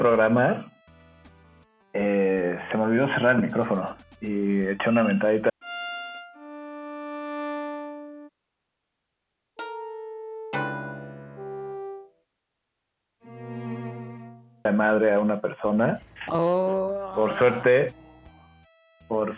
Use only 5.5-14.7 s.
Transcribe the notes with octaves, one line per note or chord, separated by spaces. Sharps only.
F5
D4
A4 A#4
C#2 E3 G3 D4 B4 C6
G4
B2 A#3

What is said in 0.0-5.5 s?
programar. Eh, se me olvidó cerrar el micrófono y eché una mentadita